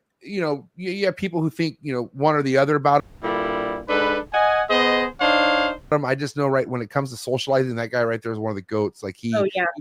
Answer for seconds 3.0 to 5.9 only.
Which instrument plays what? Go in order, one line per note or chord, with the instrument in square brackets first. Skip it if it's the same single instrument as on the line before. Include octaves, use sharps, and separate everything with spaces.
[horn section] G2 A#2 D3 G3 E4
G#2 D4 A4 B4
D#5 F#5 G#5
B3 G#4 C5 D#5
D4 D#4 C5 C#5 F5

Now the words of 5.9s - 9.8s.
him. I just know right when it comes to socializing, that guy right there is one of the goats. Like he Oh yeah,